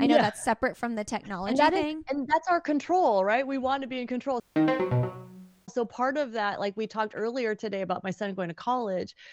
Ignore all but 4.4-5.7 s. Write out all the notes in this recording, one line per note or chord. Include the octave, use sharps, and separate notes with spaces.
D#3
C4
F#3
B2
F#3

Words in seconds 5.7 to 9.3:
So part of that, like we talked earlier today about my son going to college.